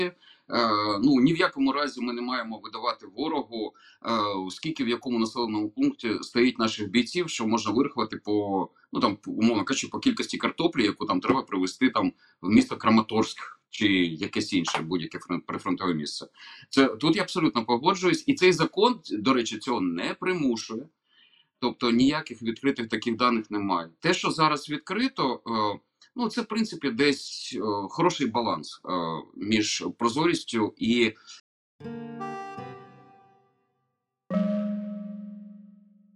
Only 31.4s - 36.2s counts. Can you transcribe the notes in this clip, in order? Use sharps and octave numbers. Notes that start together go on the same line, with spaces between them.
D3 A#3
G4
C3 F#4 B4
F#3 G#3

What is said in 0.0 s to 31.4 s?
Е, Ну, ні в якому разі ми не маємо видавати ворогу, е, скільки в якому населеному пункті стоїть наших бійців, що можна вирахувати по, ну там, умовно кажучи, по кількості картоплі, яку там треба привезти там в місто Краматорськ чи якесь інше будь-яке фрон- прифронтове місце. Це тут я абсолютно погоджуюсь, і цей закон, до речі, цього не примушує. Тобто ніяких відкритих таких даних немає. Те, що зараз відкрито, ну це в принципі десь е, хороший баланс е, між прозорістю і